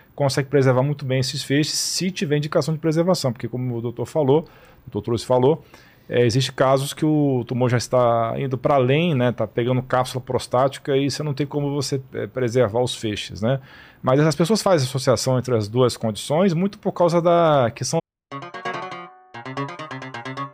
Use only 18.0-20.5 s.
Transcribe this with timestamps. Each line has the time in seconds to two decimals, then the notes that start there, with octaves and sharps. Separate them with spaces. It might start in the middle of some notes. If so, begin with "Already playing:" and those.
18.32 C#3
18.42 F3
18.54 F#3 A#3
18.65 F#3 A#3
18.74 F3 A3
18.82 F#3
18.91 F3
19.34 A#2
19.45 C3
19.57 C#3
19.68 F3
19.79 D#3
19.91 C3
20.02 C3
20.14 A#2
20.25 C3
20.37 C#3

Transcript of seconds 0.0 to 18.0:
consegue preservar muito bem esses feixes se tiver indicação de preservação, porque como o doutor falou, o doutor Trouxe falou, é, existe casos que o tumor já está indo para além, né, está pegando cápsula prostática e você não tem como você é, preservar os feixes, né? Mas as pessoas fazem associação entre as duas condições muito por causa da que são